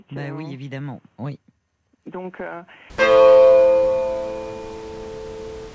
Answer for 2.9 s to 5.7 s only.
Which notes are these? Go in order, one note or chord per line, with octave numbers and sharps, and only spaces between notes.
A2 C5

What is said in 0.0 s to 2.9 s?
Bah oui, évidemment, oui. Donc, euh,